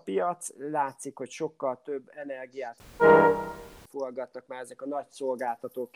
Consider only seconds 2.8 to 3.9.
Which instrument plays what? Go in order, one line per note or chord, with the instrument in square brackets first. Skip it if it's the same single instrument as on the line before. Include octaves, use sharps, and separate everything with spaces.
[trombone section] G2 E3 G#3 A#4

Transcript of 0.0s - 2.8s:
piac, látszik, hogy sokkal több energiát